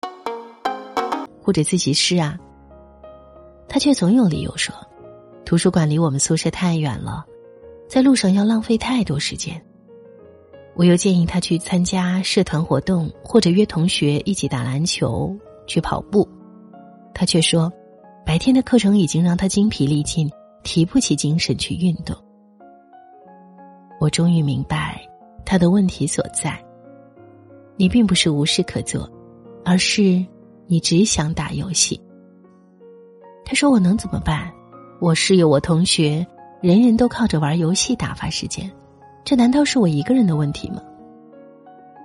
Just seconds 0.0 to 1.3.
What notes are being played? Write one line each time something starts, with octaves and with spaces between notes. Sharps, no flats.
F#4
A#3
G#3 C4 G5
A#3 C4 F#4
C#4 D#4 G4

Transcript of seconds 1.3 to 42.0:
或者自习室啊。”他却总有理由说：“图书馆离我们宿舍太远了，在路上要浪费太多时间。”我又建议他去参加社团活动，或者约同学一起打篮球、去跑步，他却说。白天的课程已经让他精疲力尽，提不起精神去运动。我终于明白他的问题所在。你并不是无事可做，而是你只想打游戏。他说：“我能怎么办？我室友、我同学，人人都靠着玩游戏打发时间，这难道是我一个人的问题吗？”